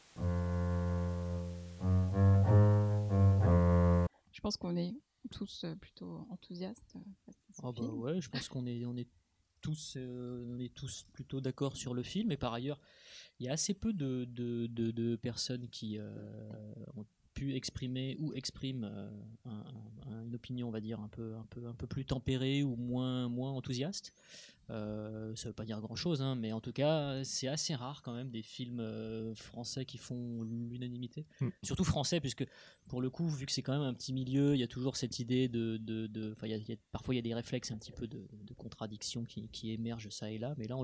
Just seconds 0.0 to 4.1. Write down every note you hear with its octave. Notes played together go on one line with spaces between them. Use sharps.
F2
F#2
G2
G#2
G2
F2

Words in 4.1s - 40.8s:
je pense qu'on est tous plutôt enthousiastes. Ah bah ouais, je pense qu'on est, on est tous, euh, on est tous plutôt d'accord sur le film. Et par ailleurs, il y a assez peu de, de, personnes qui euh, ont pu exprimer ou expriment euh, un- un- une opinion, on va dire, un peu, un peu, un peu plus tempérée ou moins, moins enthousiaste. Euh, ça veut pas dire grand chose, hein, mais en tout cas, c'est assez rare quand même des films euh, français qui font l'unanimité. Mm. Surtout français, puisque pour le coup, vu que c'est quand même un petit milieu, il y a toujours cette idée de. de, de- enfin, il y a- il y a- parfois, il y a des réflexes un petit peu de, de contradiction qui, qui émergent ça et là, mais là, en